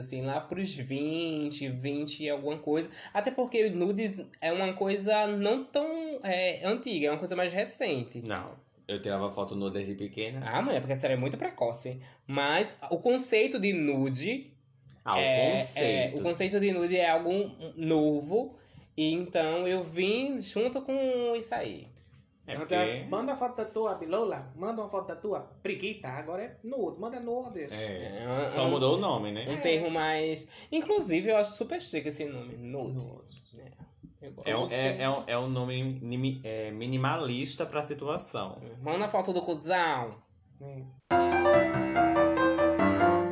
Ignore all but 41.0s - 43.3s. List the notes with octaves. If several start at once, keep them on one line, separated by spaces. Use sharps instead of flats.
F2 F5
F2 G5
D5
C2 E5
C2
E2 F5
E2 D5
E2 C5
E2 D5
G2 E5
F3 F5